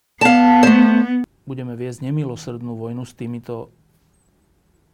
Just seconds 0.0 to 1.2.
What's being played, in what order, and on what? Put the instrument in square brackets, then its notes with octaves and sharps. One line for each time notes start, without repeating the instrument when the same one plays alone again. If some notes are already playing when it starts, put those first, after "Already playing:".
[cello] B3 [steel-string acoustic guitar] F5 A5
[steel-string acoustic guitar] A3 C5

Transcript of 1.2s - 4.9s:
budeme viesť nemilosrdnú vojnu s týmito